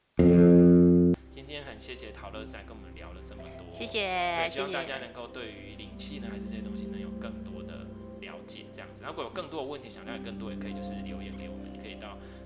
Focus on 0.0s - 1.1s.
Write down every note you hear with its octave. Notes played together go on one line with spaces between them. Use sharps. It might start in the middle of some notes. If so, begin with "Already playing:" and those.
F2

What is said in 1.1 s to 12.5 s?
今天很谢谢陶乐山跟我们聊了这么多，谢谢。对，希望大家能够对于灵气呢，还是这些东西能有更多的了解这样子。如果有更多的问题想了解更多，也可以就是留言给我们，你可以到